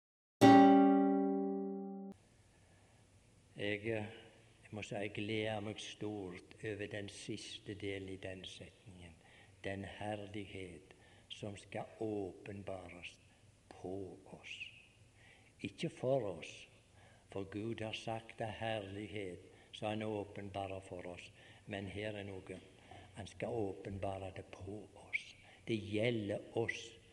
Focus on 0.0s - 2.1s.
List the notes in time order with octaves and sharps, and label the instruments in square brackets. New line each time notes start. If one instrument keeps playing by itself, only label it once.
[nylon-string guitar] G3 C#4 G4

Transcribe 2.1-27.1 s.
Jeg må si jeg gleder meg stort over den siste delen i den setningen. Den herlighet som skal åpenbares på oss. Ikke for oss, for Gud har sagt det herlighet så han åpenbarer for oss. Men her er noe. Han skal åpenbare det på oss. Det gjelder oss